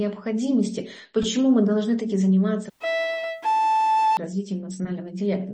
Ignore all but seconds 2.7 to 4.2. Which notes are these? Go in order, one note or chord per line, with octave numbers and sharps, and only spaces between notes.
E5
A5